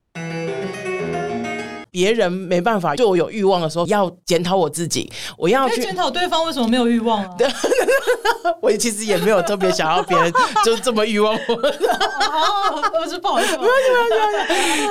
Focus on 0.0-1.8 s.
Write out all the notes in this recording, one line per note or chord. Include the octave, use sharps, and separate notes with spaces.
E3
E3
C3
F#3
D#5
F#4
E2
F4
A#2
D#4
G#4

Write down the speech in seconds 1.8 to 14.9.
别人没办法对我有欲望的时候，要检讨我自己。我要去检讨对方为什么没有欲望啊？我其实也没有特别想要别人就这么欲望我。不是不好意思，没关系，没关系，没关系。